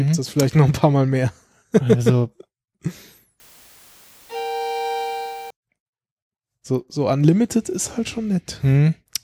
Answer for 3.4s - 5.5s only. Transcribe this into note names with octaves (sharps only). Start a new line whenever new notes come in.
A#4 G5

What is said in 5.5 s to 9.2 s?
So, so Unlimited ist halt schon nett. hm.